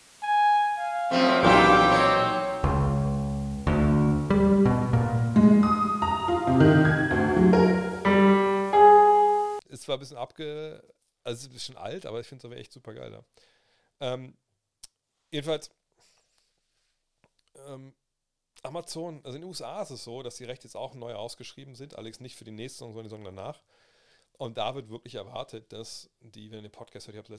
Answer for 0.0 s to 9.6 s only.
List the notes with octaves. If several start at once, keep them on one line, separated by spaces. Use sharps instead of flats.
G#5
F5
F#2 F3 A3 C4
B1 G2 A#2 E3 F4 G4 G5 D6
F#3 C4 D#4 C#5
C#2
D2
G3
B2
A#2
G#3
D#6
A#5
F4
C3
D#3
G#6
D2
F#3
A#4
G3
G#4